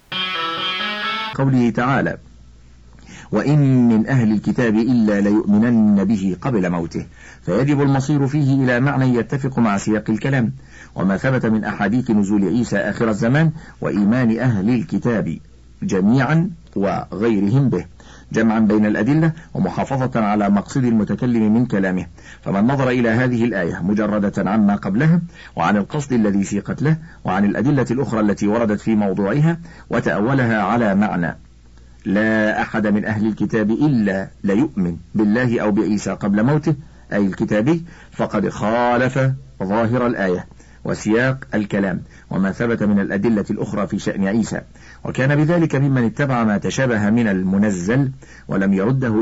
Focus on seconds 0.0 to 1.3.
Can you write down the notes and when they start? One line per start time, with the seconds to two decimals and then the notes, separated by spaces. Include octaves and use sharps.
0.12 F#3
0.35 E3
0.58 F#3
0.80 G#3
1.02 A3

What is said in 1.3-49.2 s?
قوله تعالى وإن من أهل الكتاب إلا ليؤمنن به قبل موته. فيجب المصير فيه إلى معنى يتفق مع سياق الكلام. وما ثبت من أحاديث نزول عيسى آخر الزمان وإيمان أهل الكتاب جميعا وغيرهم به. جمعا بين الأدلة ومحافظة على مقصد المتكلم من كلامه. فمن نظر إلى هذه الآية مجردة عما قبلها وعن القصد الذي سيقت له وعن الأدلة الأخرى التي وردت في موضوعها وتأولها على معنى لا أحد من أهل الكتاب إلا ليؤمن بالله أو بعيسى قبل موته أي الكتابي فقد خالف ظاهر الآية وسياق الكلام وما ثبت من الأدلة الأخرى في شأن عيسى. وكان بذلك ممن اتبع ما تشابه من المنزل ولم يرده